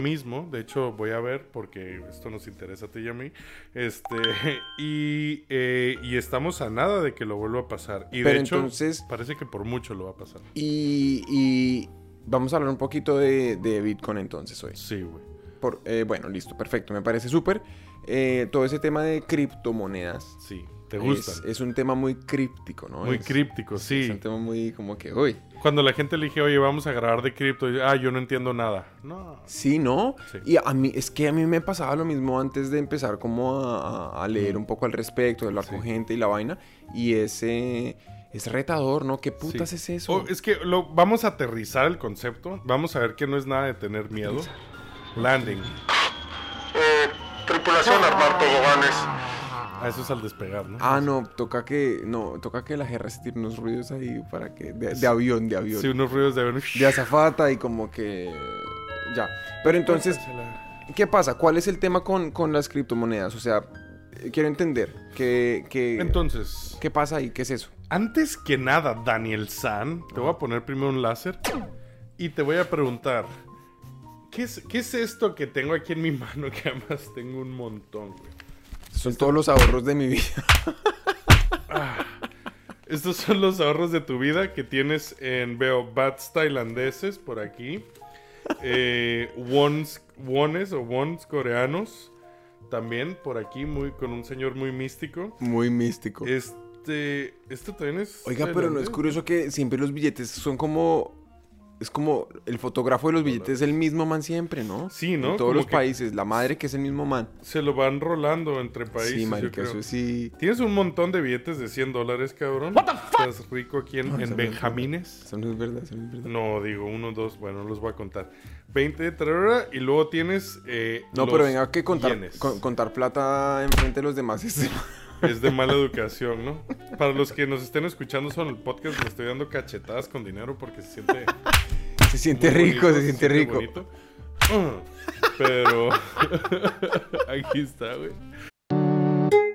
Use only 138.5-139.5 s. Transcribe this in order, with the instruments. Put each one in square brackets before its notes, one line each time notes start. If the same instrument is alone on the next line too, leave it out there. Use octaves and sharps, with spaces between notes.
[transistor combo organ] D3 F#3
[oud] G#4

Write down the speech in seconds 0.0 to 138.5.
mismo. De hecho, voy a ver porque esto nos interesa a ti y a mí. Este, y, eh, y estamos a nada de que lo vuelva a pasar. Y de Pero hecho, entonces- parece que por mucho lo va a pasar. Y, y vamos a hablar un poquito de, de Bitcoin entonces hoy. Sí, güey. Por, eh, bueno, listo, perfecto, me parece súper. Eh, todo ese tema de criptomonedas Sí, te gusta. es, es un tema muy críptico, ¿no? Muy Es- críptico, Es sí. un tema muy como que, uy, Cuando la gente le dije, oye, vamos a grabar de cripto, y, ah, yo no entiendo nada. No. sí, ¿no? Sí. Y a mí, es que a mí me pasaba lo mismo antes de empezar como a, leer un poco al respecto, de hablar Sí. con gente y la vaina. Y ese es retador, ¿no? ¿Qué putas Sí. es eso? Oh, es que lo, vamos a aterrizar el concepto. Vamos a ver que no es nada de tener miedo. Landing. Eh, tripulación armar toboganes. Ah, eso es al despegar, ¿no? Ah, no, toca que, no, toca que la jerra se tire unos ruidos ahí para que, de, de avión, de avión. Sí, unos ruidos de avión. de azafata y como que ya. Pero entonces, ¿qué pasa? ¿Cuál es el tema con, con las criptomonedas? O sea, eh, quiero entender qué, qué, Entonces, qué pasa ahí, qué es eso. antes que nada, Daniel San, te voy a poner primero un láser y te voy a preguntar, ¿qué es, qué es esto que tengo aquí en mi mano? Que además tengo un montón, güey. Son todos los ahorros de mi vida. Estos son los ahorros de tu vida que tienes en, veo, bats tailandeses por aquí. Eh, wons, wones o wons coreanos también por aquí, muy, con un señor muy místico. Muy místico. Este, esto también es... Oiga, pero no es curioso que siempre los billetes son como... Es como el fotógrafo de los billetes es el mismo man siempre, ¿no? Sí, ¿no? En todos Como los países. La madre que es el mismo man. Se lo van rolando entre países. sí, yo marica, creo. eso sí. Tienes un montón de billetes de 100 dólares, cabrón. Estás rico aquí en, No, en Benjamines. Eso no es verdad, eso no es verdad. No, digo, uno, dos, bueno, no los voy a contar. 20, tarara, y luego tienes. eh, No, los pero venga, que contar, con- contar plata enfrente de los demás es... Es de mala educación, ¿no? Para los que nos estén escuchando solo en el podcast, le estoy dando cachetadas con dinero porque se siente. se siente rico, bonito, se siente rico. bonito. Ah, Pero. aquí está, güey.